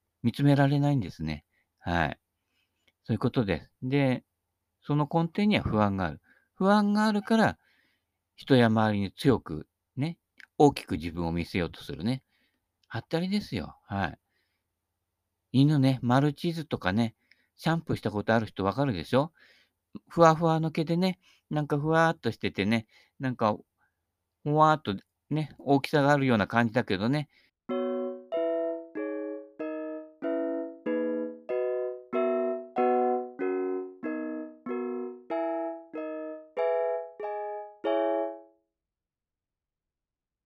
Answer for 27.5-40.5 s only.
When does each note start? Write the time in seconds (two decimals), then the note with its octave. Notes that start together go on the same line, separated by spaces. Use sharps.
27.69 B3 F#4 C#5
28.32 E4 B4 E5
28.95 D#4 G#4 C#5
29.59 D#4 A#4 D#5
30.22 C#4 E4 B4 E5
30.86 A#3 D#4 G#4 B4
31.49 F#4 B4 D#5
32.13 B3 F#4 A#4 E5
32.76 B3 F#4 B4 D#5 F#5
33.39 C#4 F#4 A#4
34.03 B3 D#4 A#4 D#5
34.66 B3 F#4 A#4
35.30 E4 A#4 E5 G#5
35.94 D#4 A#4 D#5
36.57 G#4 B4 E5 G#5
37.20 G#4 D#5 G#5
37.84 E4 G#4 C#5 E5 G#5